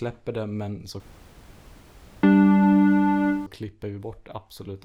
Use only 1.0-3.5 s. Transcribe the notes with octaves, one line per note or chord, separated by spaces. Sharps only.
G3 D4